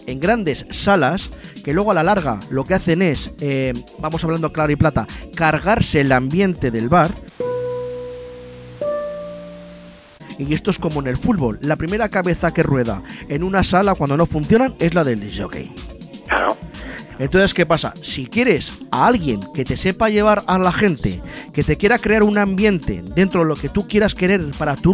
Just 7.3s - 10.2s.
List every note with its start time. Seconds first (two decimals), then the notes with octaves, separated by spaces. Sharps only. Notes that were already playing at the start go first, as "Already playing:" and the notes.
7.40 B1 B4
8.81 A#1 D5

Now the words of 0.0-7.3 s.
en grandes salas, que luego a la larga lo que hacen es, eh, vamos hablando claro y plata, cargarse el ambiente del bar.